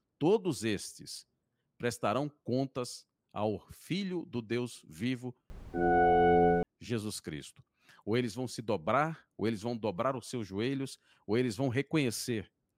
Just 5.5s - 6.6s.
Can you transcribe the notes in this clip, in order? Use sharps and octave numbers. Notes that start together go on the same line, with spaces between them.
F2 F#5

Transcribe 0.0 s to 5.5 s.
todos estes prestarão contas ao Filho do Deus vivo,